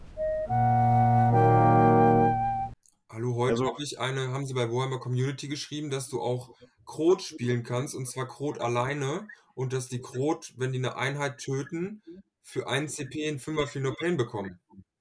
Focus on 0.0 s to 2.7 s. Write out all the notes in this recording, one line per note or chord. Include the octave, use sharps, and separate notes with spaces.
D#5
A#2 F#5
D#3 F#3 A#3 G5